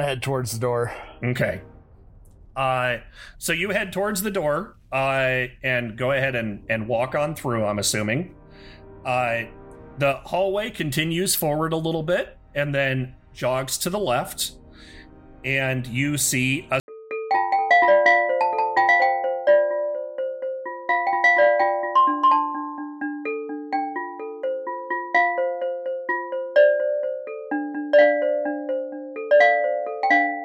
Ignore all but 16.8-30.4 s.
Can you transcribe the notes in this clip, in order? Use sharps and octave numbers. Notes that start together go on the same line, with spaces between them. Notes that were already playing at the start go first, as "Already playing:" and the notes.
A4
A4
G5
F4 A5
G5
A4
F5
F4
D5
F4 F5
C5
A5
A4
A5
F4 G5
F5
C5 G5
C5
F4 D5
F4
C5
C5
C5
F4
F4 F5
G5
F4
F5
F4 D5
F5
F4 G5
F4
C6
D4
C6
D4 A5
D4
D4
D4
A4
D4
D4 G5
F4
A4
C5
F4
F4
F4 F5
C5
C5
C5
F4
C5
C5 D5
C5
C5
A4
D4
D4
D5
D4 F5
C5
D4
C5
D4
A4
D5
A4 F5
C5
A4
G5
D4 F5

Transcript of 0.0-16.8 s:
head towards the door. Okay. Uh, so you head towards the door uh, and go ahead and, and walk on through, I'm assuming. Uh, the hallway continues forward a little bit and then jogs to the left. And you see a